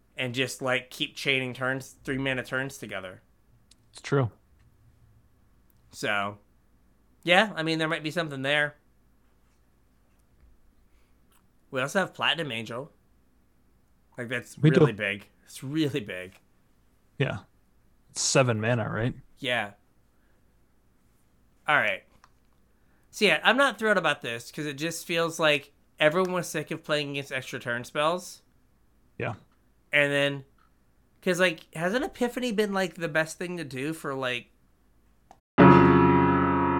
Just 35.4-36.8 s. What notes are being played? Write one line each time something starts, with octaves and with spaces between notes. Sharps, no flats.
F2 C#3 F#3